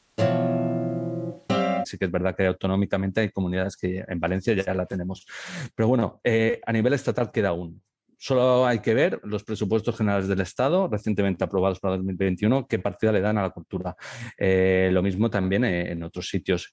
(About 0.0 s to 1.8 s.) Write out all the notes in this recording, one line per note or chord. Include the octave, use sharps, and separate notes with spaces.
B2 E3 F3 C#4
F#2 G3 C4 G4 F5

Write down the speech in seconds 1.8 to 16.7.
sí que es verdad que autonómicamente hay comunidades que en Valencia ya la tenemos. Pero bueno, eh, a nivel estatal queda aún. Solo hay que ver los presupuestos generales del Estado, recientemente aprobados para 2021, qué partida le dan a la cultura. Eh, lo mismo también en otros sitios.